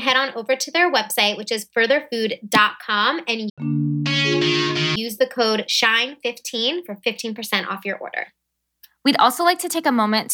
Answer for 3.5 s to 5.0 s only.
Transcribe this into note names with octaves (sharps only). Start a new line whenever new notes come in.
D3 A#3 D4
C#4
D4 F4 G#4
D#3
D#3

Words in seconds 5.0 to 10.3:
use the code SHINE15 for 15% off your order. We'd also like to take a moment